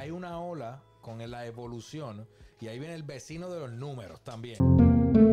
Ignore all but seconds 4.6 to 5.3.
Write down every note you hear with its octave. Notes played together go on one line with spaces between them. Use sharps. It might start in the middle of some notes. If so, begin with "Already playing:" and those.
Already playing: F2 C3
E2 A#3
A3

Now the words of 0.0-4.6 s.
hay una ola con la evolución y ahí viene el vecino de los números también.